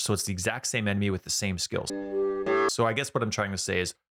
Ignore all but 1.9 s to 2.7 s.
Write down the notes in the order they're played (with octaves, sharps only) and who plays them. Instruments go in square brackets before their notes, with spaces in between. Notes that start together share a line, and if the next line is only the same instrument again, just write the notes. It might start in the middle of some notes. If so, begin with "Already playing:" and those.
Already playing: [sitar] G2
[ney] G4
[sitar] A2 [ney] G4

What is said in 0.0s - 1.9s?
So it's the exact same enemy with the same skills.